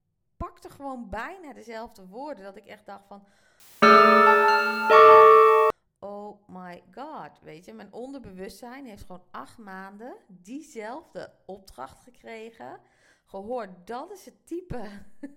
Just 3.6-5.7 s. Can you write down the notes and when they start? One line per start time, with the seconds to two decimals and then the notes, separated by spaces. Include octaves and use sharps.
3.82 A3 G#4 D5 E6 F6 A6
4.27 A5
4.48 F6
4.90 A4 D#5 A5 C#6 D6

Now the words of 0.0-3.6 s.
pakte gewoon bijna dezelfde woorden dat ik echt dacht van...